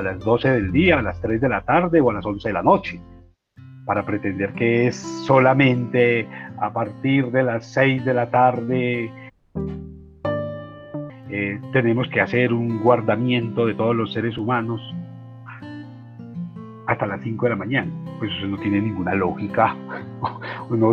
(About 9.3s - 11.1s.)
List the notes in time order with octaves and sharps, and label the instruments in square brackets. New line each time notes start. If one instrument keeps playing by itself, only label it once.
[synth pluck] D#2 D#3 G3 C4 G4
[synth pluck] G#2 D#3 A#3 D4 [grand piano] D5
[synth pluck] D3 D4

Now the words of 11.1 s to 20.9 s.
eh, tenemos que hacer un guardamiento de todos los seres humanos hasta las 5 de la mañana. Pues eso no tiene ninguna lógica. No,